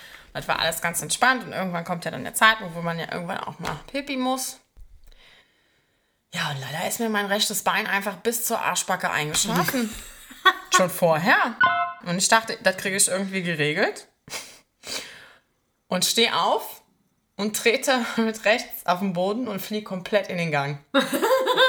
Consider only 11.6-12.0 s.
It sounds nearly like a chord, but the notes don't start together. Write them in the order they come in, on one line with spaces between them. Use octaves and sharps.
F#6 C6 F5 E6